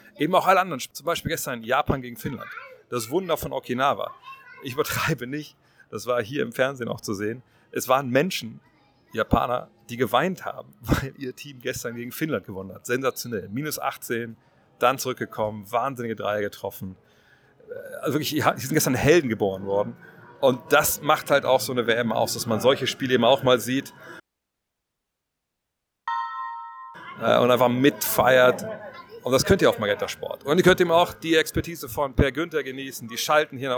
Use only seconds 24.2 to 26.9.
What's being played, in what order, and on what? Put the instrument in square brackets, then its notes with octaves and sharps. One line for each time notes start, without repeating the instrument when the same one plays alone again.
[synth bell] A#5 C6 E6 A#6